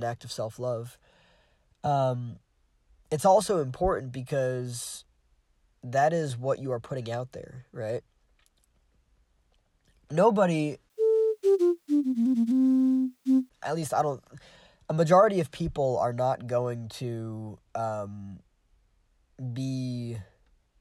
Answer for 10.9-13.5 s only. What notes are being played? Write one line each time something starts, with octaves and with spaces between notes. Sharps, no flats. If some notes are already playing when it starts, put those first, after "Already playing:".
A4
G4
F4
D4
C4
A#3
C4
A#3
A#3
C4
C4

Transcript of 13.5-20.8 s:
at least I don't, a majority of people are not going to um, be